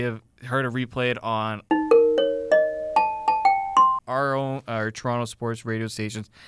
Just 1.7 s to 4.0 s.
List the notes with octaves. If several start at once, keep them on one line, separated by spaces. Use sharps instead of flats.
D#4
A#4
C#5
D#5
A5
A5
G5
C6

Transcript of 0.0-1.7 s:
have heard it replayed on